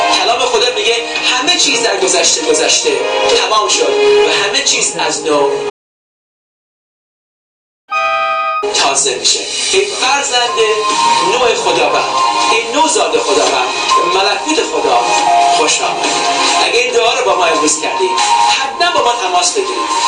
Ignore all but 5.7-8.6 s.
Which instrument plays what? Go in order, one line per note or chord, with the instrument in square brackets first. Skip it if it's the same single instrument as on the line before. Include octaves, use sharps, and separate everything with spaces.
[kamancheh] E5 G5 [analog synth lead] D#6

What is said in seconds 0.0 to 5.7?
کلام خدا میگه همه چیز در گذشته گذشته تمام شد و همه چیز از نو